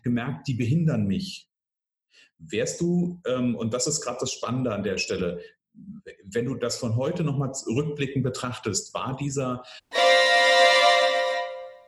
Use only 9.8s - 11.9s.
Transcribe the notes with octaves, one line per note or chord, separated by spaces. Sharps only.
C5 D5 F5 B5 A#6